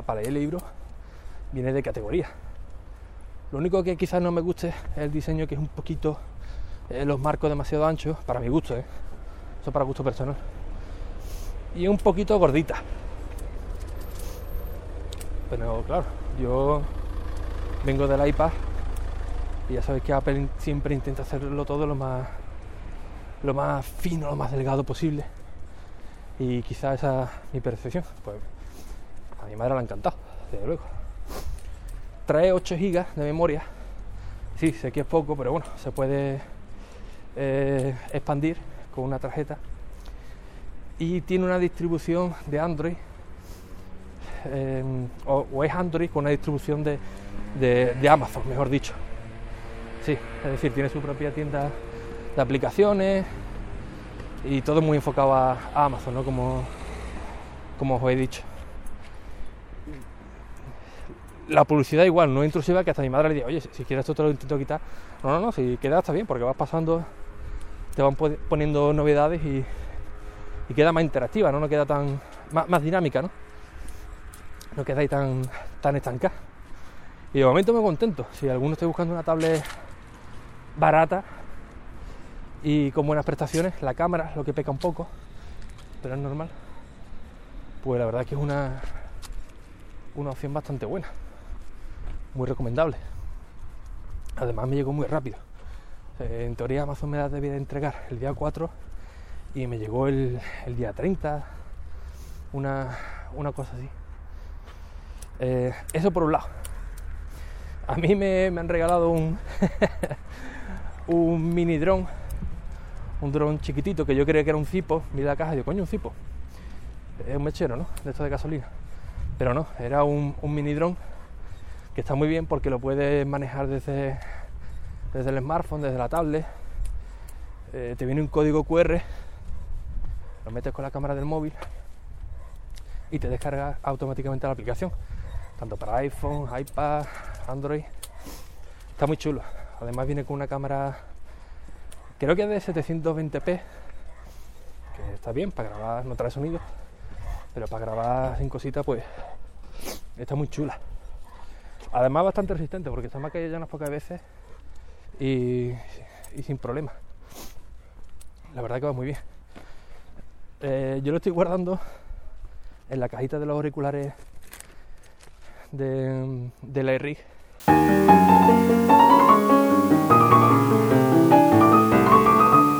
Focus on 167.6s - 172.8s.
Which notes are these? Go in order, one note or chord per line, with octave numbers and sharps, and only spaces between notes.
D#2 G#5
G3
F#2 G#5
F#2 A5
G#5
A5
A#3
A#3
C#4 A5
A#5
C#4 B5
C6
G#3 C#6
C#4
G2
D#3
A#2 D#6
D6
A#2 C#6
D6
C#3
A3
C3
E3
D4 G#5
A2
D6
A3 D#6
C2
C6
A3 C#6
D6
A3
D#6
D3 D#6